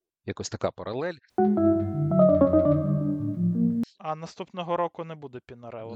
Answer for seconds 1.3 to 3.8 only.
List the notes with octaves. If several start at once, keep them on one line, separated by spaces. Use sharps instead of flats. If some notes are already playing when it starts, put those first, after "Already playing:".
G#3 F#4 F#5
G2 E4 E5
G2
D3
F#3 E5
D#5
F2 D4 D5
C#4 C#5
F2
D#4 D#5
D3 D4 D5
G3
D4
A2
F3
A#3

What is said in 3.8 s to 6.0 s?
А наступного року не буде Пінарело.